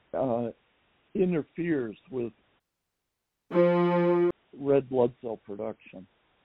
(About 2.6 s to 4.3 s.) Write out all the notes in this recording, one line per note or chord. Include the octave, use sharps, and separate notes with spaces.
F3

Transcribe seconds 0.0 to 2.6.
uh, interferes with